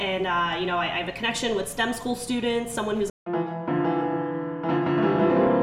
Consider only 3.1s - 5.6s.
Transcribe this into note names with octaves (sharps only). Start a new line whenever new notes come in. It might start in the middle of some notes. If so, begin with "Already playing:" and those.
F3
E3
D3 F3
E3
E3
E3
D3 F3
D3 F3
A3
E3 G3
F3
E3 G3
C4
G3 A#3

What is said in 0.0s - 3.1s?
And, uh, you know, I, I have a connection with STEM school students, someone who's